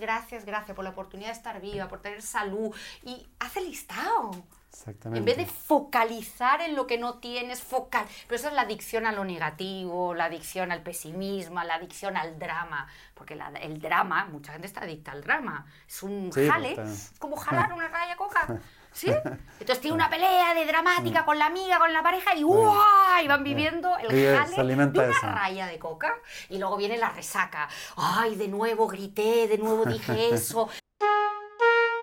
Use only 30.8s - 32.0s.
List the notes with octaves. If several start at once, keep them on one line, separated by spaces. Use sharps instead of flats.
G#4
A#4